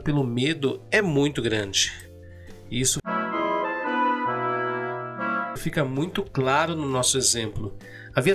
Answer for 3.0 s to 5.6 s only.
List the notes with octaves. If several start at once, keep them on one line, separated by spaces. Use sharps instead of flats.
B2 F#3 A3 C#4 E4
E2 E4 F4 D#5 B5 C6
C5 A5
B3 D4 E4 B4
B2 A#3 E4
F3 G3 A#3 C#4 E4